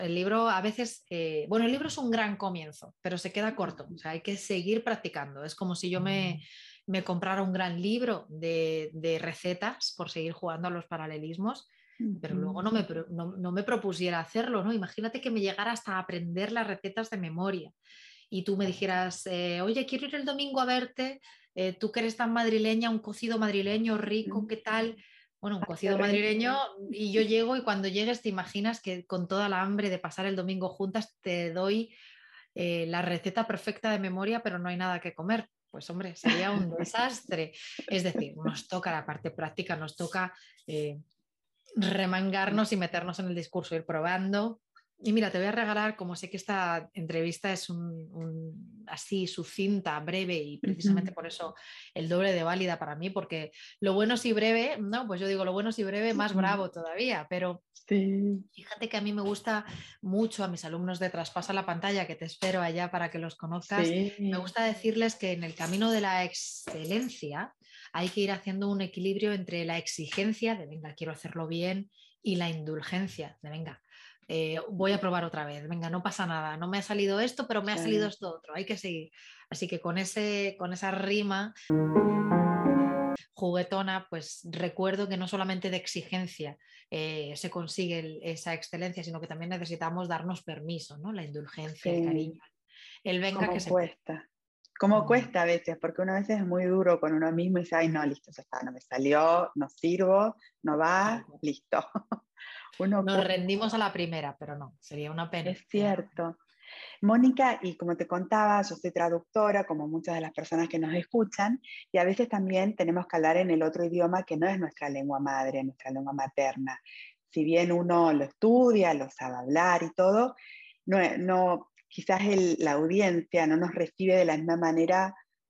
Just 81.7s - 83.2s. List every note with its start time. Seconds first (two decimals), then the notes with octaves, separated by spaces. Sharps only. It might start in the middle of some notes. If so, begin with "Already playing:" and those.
Already playing: D#3
81.96 G#3
82.31 F3
82.65 C#4